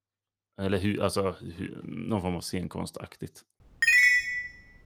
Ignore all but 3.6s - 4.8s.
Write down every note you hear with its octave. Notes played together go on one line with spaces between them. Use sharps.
A#6
D#7
B6
C#7
B6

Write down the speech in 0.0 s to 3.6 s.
Eller hu, alltså, hu, någon form av scenkonstaktigt.